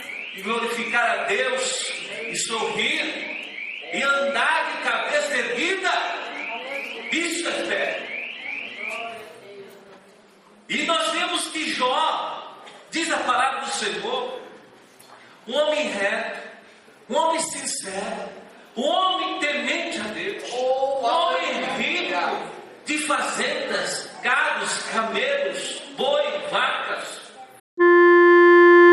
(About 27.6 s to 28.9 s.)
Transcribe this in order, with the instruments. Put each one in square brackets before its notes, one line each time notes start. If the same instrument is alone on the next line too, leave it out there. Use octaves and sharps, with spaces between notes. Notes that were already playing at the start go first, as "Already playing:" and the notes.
[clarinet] F4